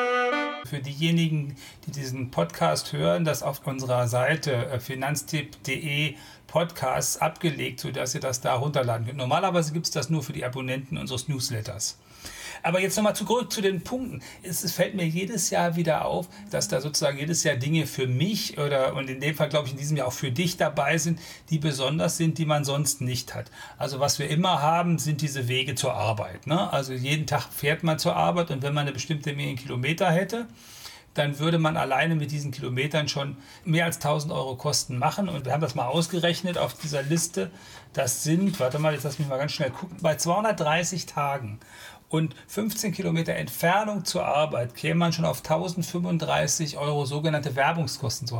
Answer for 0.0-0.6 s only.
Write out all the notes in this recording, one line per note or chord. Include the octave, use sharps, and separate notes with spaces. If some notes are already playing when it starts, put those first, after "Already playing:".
Already playing: B3
D4